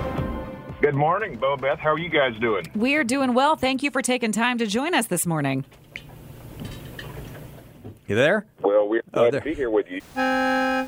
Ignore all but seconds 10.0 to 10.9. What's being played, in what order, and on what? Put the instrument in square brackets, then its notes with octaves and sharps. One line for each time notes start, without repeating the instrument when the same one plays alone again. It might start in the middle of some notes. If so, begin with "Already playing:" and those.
[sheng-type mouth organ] C4 G#5